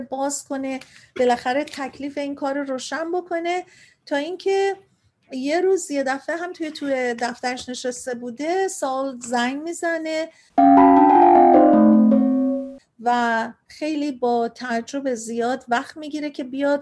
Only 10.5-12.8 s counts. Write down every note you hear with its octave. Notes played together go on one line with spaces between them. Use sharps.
C#4 F5 G5
F#4 A5 B5
D4 G5 A5
F#5 G#5
F4
F5 G5
C4 D#5 F5
D#4 C5 D5
A3
C4
C4 C#5